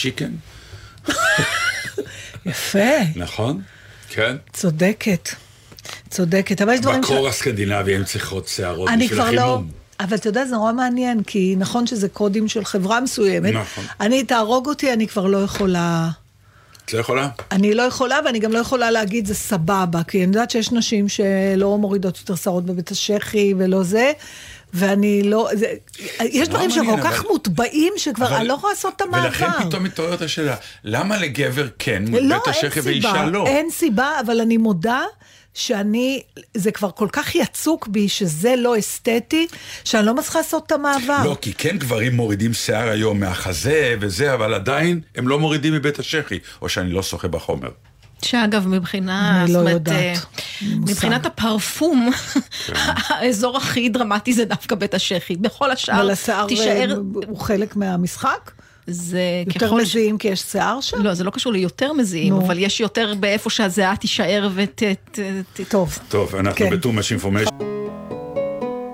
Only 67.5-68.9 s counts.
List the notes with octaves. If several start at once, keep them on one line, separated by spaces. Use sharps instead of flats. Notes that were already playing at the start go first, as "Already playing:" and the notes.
Already playing: C#3
G#3 G#4
E2
D3 B4
G#3 C#5
B3 B4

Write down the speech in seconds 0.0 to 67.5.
a chicken? יפה, נכון? כן. צודקת, צודקת, אבל יש דברים ש... בקור הסקנדינבי הן צריכות שערות אני בשביל כבר לא... אבל אתה יודע, זה נורא מעניין, כי נכון שזה קודים של חברה מסוימת. נכון. אני, תהרוג אותי, אני כבר לא יכולה... את לא יכולה? אני לא יכולה, ואני גם לא יכולה להגיד זה סבבה, כי אני יודעת שיש נשים שלא מורידות יותר שערות בבית השחי ולא זה, ואני לא... זה, יש דברים שכל כך אבל- מוטבעים שכבר אבל- אני לא יכולה לעשות את המעבר. ולכן פתאום מתעוררת השאלה, למה לגבר כן לא, בית השחי ואישה סיבה, לא? אין סיבה, אבל אני מודה שאני, זה כבר כל כך יצוק בי שזה לא אסתטי, שאני לא מצליחה לעשות את המעבר. לא, כי כן גברים מורידים שיער היום מהחזה וזה, אבל עדיין הם לא מורידים מבית השחי, או שאני לא שוחה בחומר. שאגב, מבחינה, אני זאת לא אומרת, יודעת. אה. מבחינת הפרפום, האזור הכי דרמטי זה דווקא בית השחי. בכל השאר, אבל השיער תישאר, אה, הוא חלק מהמשחק? זה יותר ככל ש... מזיעים כי יש שיער שם? לא, זה לא קשור ליותר מזיעים, נו. אבל יש יותר באיפה שהזיעה תישאר ות... ת- ת- טוב. טוב, אנחנו כן. ב-too much information